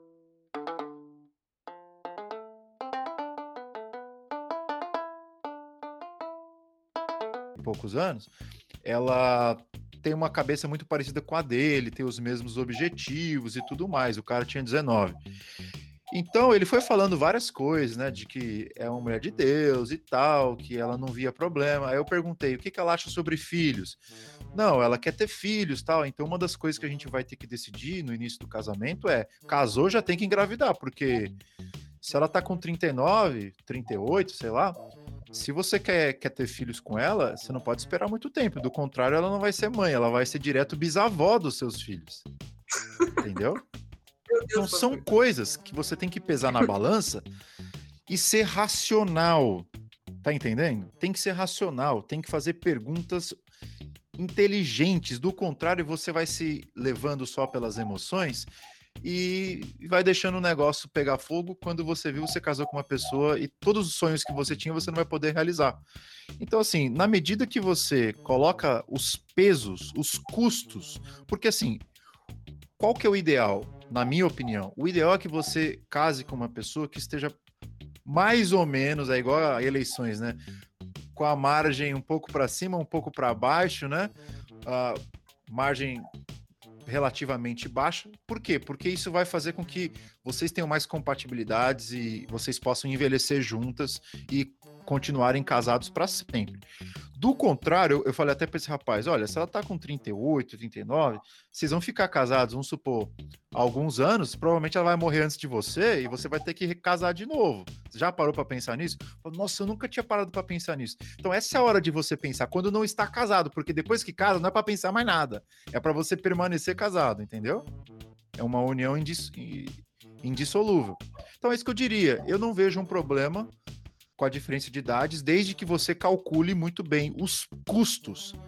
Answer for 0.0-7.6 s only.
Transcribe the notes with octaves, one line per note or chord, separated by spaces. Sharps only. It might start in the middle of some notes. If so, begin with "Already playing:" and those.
Already playing: E3
D3
E3
D3
F3
F3
G#3
A3
C4
C4
E4
D4
D4
B3
A3
B3
D4
E4
D4
F4
E4
D4
D4
F4
E4
E4
E4
A3
B3